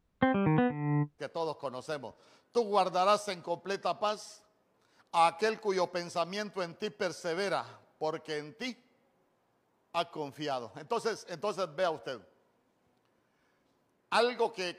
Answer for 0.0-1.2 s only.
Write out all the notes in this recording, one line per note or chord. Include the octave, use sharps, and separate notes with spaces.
C4
G3
D#3
B3
D3